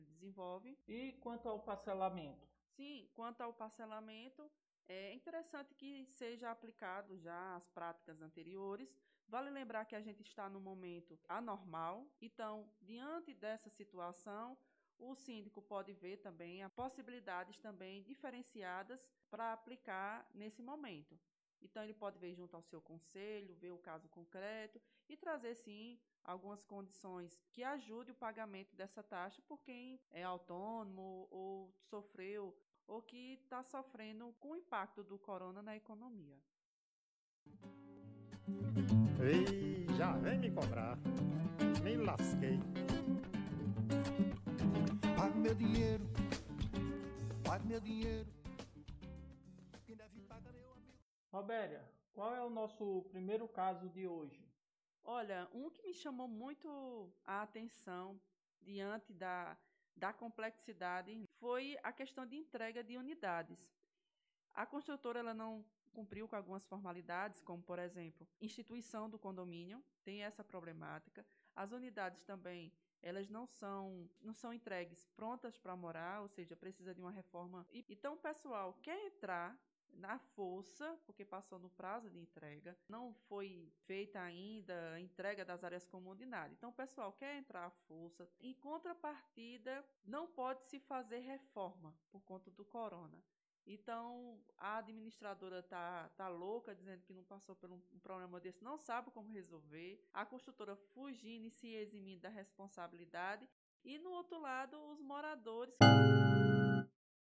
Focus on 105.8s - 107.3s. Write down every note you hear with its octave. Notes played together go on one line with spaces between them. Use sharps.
A2 C3 G3 G#4 F5 F#6